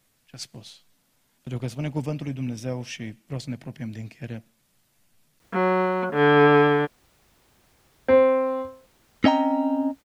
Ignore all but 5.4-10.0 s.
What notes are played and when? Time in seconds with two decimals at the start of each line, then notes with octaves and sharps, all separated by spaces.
5.53 F#3
6.13 D3
8.08 C4
9.24 C4 C#4 D#5 G5 A#5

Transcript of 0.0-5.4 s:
ce a spus. Pentru că spune cuvântul lui Dumnezeu și vreau să ne apropiem de încheiere.